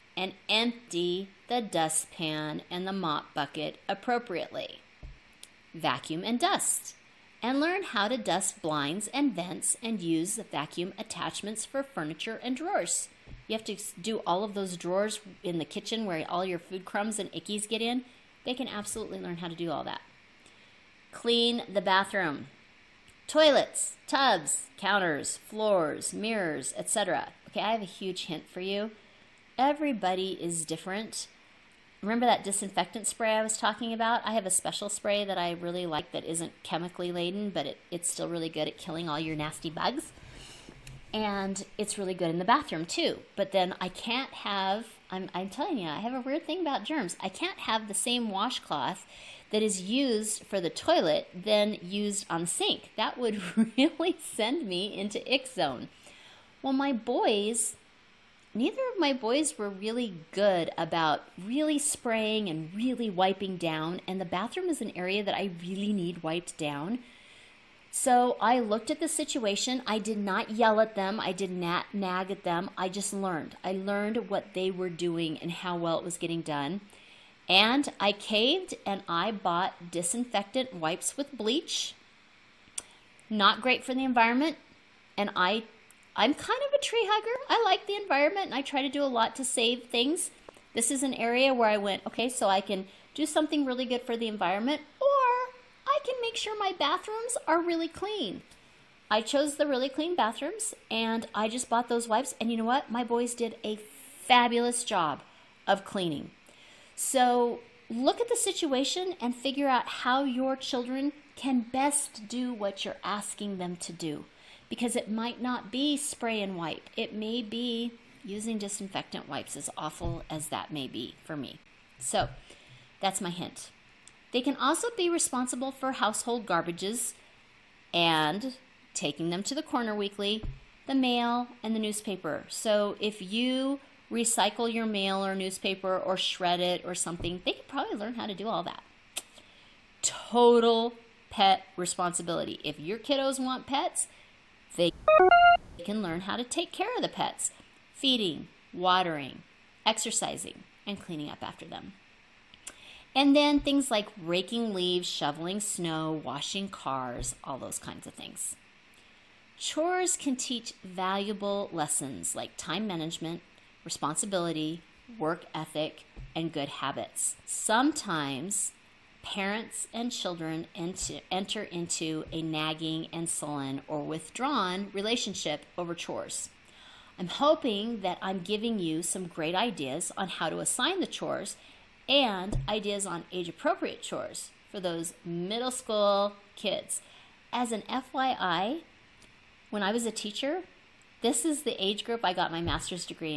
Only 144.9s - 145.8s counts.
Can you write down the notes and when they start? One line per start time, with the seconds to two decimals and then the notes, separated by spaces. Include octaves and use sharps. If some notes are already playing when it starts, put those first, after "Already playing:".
145.08 D#5
145.19 F#4
145.31 F5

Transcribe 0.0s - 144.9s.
and empty the dustpan and the mop bucket appropriately. Vacuum and dust and learn how to dust blinds and vents and use the vacuum attachments for furniture and drawers. You have to do all of those drawers in the kitchen where all your food crumbs and ickies get in. They can absolutely learn how to do all that. Clean the bathroom. Toilets, tubs, counters, floors, mirrors, etc. Okay, I have a huge hint for you. Everybody is different. Remember that disinfectant spray I was talking about? I have a special spray that I really like that isn't chemically laden, but it, it's still really good at killing all your nasty bugs. And it's really good in the bathroom too. But then I can't have I'm, I'm telling you, I have a weird thing about germs. I can't have the same washcloth that is used for the toilet than used on the sink. That would really send me into ick zone. Well, my boys, neither of my boys were really good about really spraying and really wiping down, and the bathroom is an area that I really need wiped down. So I looked at the situation. I did not yell at them. I did not nag at them. I just learned. I learned what they were doing and how well it was getting done. And I caved and I bought disinfectant wipes with bleach. Not great for the environment. And I I'm kind of a tree hugger. I like the environment and I try to do a lot to save things. This is an area where I went, okay, so I can do something really good for the environment I can make sure my bathrooms are really clean. I chose the really clean bathrooms and I just bought those wipes. And you know what? My boys did a fabulous job of cleaning. So look at the situation and figure out how your children can best do what you're asking them to do. Because it might not be spray and wipe, it may be using disinfectant wipes, as awful as that may be for me. So that's my hint. They can also be responsible for household garbages and taking them to the corner weekly, the mail, and the newspaper. So if you recycle your mail or newspaper or shred it or something, they could probably learn how to do all that. Total pet responsibility. If your kiddos want pets, they